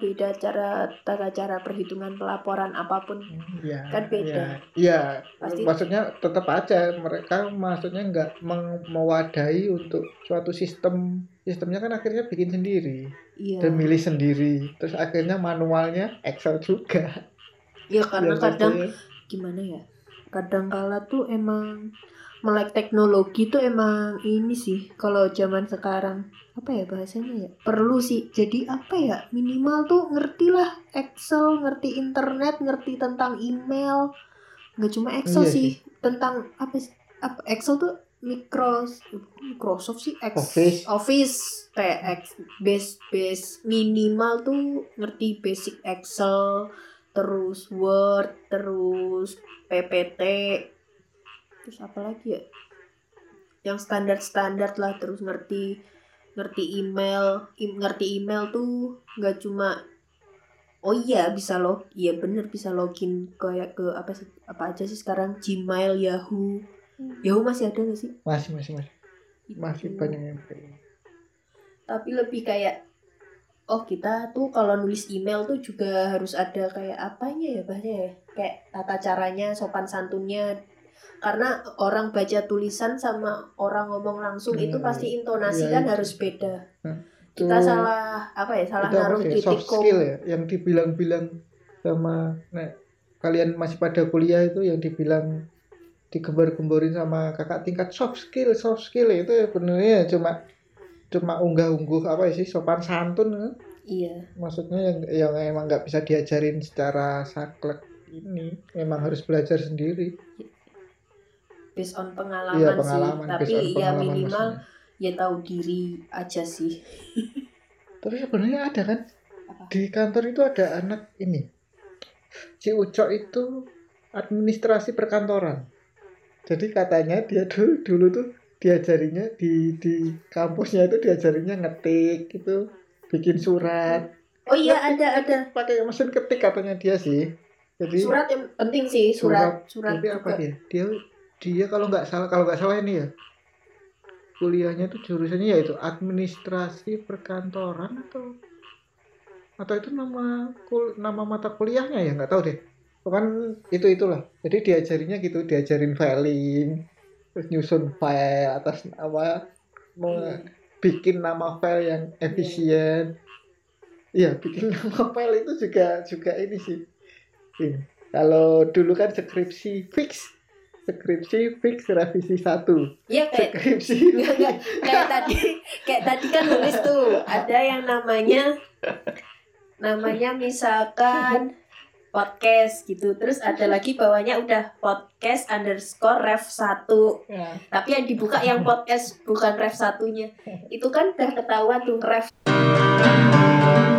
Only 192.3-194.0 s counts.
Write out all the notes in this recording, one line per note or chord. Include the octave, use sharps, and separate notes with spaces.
C3 D#3 G3
C3 D#3 G3
A3
C3 D#3 G3 A#3
D3 G3
D3 G3
A#3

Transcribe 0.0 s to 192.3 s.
beda cara tata cara perhitungan pelaporan apa pun. Iya. Kan beda. Iya. Iya. Pasti Maksudnya tetap aja mereka maksudnya nggak mewadahi untuk suatu sistem sistemnya kan akhirnya bikin sendiri iya. dan milih sendiri terus akhirnya manualnya Excel juga Ya karena Yang kadang pastinya- gimana ya? Kadang kala tuh emang melek teknologi tuh emang ini sih kalau zaman sekarang. Apa ya bahasanya ya? Perlu sih. Jadi apa ya? Minimal tuh ngerti lah Excel ngerti internet ngerti tentang email. Nggak cuma Excel Iya sih tentang apa sih? Apa Excel tuh Micros Microsoft sih X, Office. Office. Kayak X, base base minimal tuh ngerti basic Excel terus Word terus PPT terus apa lagi ya? Yang standar standar lah terus ngerti ngerti email. Im- ngerti email tuh nggak cuma oh iya bisa log iya bener bisa login kayak ke apa sih apa aja sih sekarang? Gmail Yahoo. Yahoo masih ada nggak sih? Masih masih masih. Masih Itu. banyak yang pakai. tapi lebih kayak oh kita tuh kalau nulis email tuh juga harus ada kayak apanya ya bahasanya ya? Kayak tata caranya sopan santunnya karena orang baca tulisan sama orang ngomong langsung itu Hmm, pasti intonasi iya kan itu. harus beda. Hmm, kita Itu- salah apa ya salah itu naruh titik soft kom skill ya yang dibilang-bilang sama nah, kalian masih pada kuliah itu yang dibilang digembar-gemborin sama kakak tingkat soft skill soft skill itu ya sebenarnya cuma cuma unggah-ungguh apa sih sopan santun kan? iya. Maksudnya yang yang emang nggak bisa diajarin secara saklek ini memang harus belajar sendiri based on pengalaman, iya pengalaman sih tapi ya pengalaman minimal maksudnya. ya tahu diri aja sih tapi sebenarnya ada kan Apa? di kantor itu ada anak ini si Ucok itu administrasi perkantoran. Jadi katanya dia dulu dulu tuh diajarinya di di kampusnya itu diajarinya ngetik gitu, bikin surat. Oh iya ada ada Pakai mesin ketik katanya dia sih. Jadi surat yang penting sih surat surat, Tapi apa dia? Dia dia kalau nggak salah kalau nggak salah ini ya kuliahnya itu jurusannya yaitu administrasi perkantoran atau atau itu nama kul, nama mata kuliahnya ya nggak tahu deh. Kan itu itulah. Jadi diajarinya gitu, diajarin filing, terus nyusun file atas nama Hmm. bikin nama file yang efisien. Iya, bikin nama file itu juga juga ini sih. Ini. Kalau dulu kan skripsi fix, skripsi fix revisi satu, Iya kayak skripsi Enggak, enggak. Kayak tadi, kayak tadi kan nulis tuh, ada yang namanya namanya misalkan podcast gitu. Terus ada lagi bawahnya udah podcast underscore ref 1. Ya, Tapi yang dibuka yang podcast bukan ref satunya. Itu kan udah ketahuan tuh ref